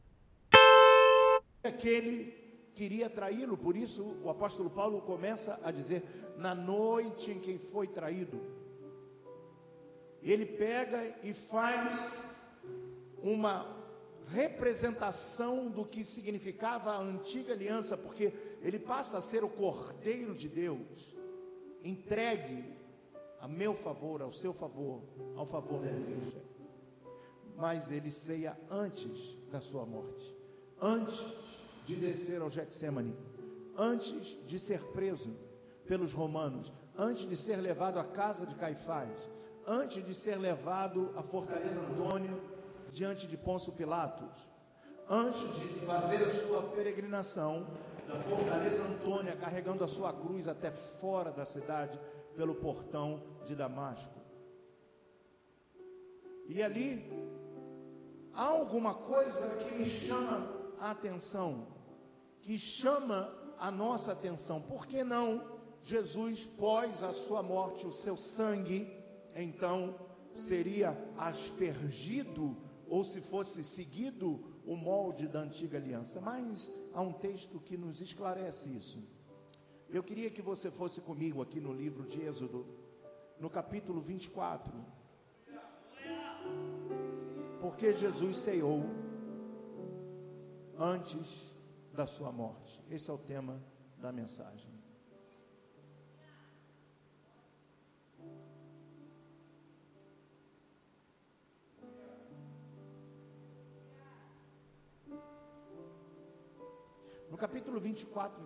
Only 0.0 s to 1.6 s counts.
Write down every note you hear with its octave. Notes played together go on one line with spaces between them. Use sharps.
A4 C5